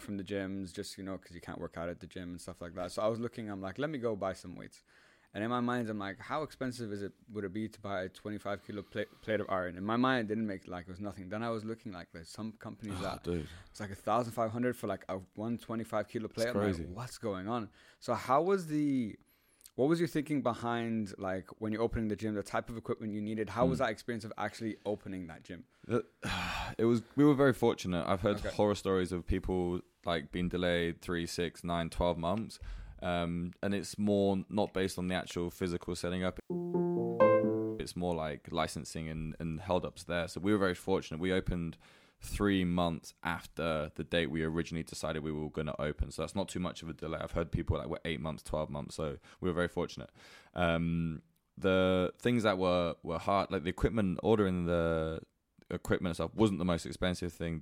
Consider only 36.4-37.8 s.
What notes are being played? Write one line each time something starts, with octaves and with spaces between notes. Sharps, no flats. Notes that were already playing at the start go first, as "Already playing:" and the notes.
F3
F3
A#2
A2 C5
A2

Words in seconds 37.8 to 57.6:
It's more like licensing and, and held ups there. So we were very fortunate. We opened three months after the date we originally decided we were going to open. So that's not too much of a delay. I've heard people like were eight months, twelve months. So we were very fortunate. Um, the things that were were hard, like the equipment, ordering the equipment stuff wasn't the most expensive thing.